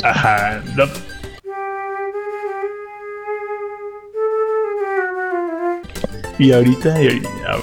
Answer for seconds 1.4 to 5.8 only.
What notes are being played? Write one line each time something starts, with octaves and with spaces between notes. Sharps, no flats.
G4
G#4
G#4
G4
G#4
A4
A4
A4
G#4
G#4
G4
F#4
F#4
F4
E4
F4